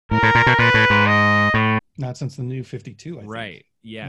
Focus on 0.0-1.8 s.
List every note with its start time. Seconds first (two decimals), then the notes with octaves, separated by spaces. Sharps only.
0.11 A2 A#4
0.23 A2
0.35 A#2
0.46 B2
0.59 A#2 B4
0.74 A2
0.90 G#2
1.06 D#5
1.54 A2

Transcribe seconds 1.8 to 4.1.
Not since the new 52. I think. right yeah.